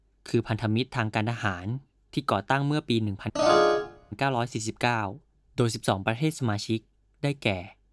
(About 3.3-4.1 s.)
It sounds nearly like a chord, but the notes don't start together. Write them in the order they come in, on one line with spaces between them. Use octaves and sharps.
D4 D#4 F#5 F4 G#4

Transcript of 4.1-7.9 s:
1949 โดย 12 ประเทศสมาชิก ได้แก่